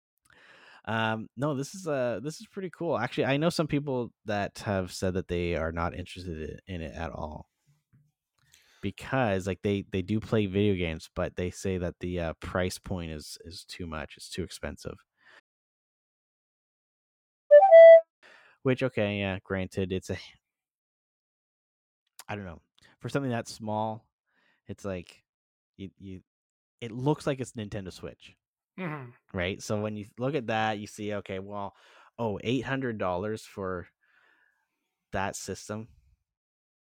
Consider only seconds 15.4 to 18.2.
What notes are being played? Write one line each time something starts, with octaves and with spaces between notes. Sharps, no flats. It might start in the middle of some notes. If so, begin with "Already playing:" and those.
D5
G5
E5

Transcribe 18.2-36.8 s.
Which okay, yeah, granted, it's a I don't know for something that small, it's like you you it looks like it's Nintendo Switch, hmm right? So when you look at that, you see okay, well, oh, eight hundred dollars for that system.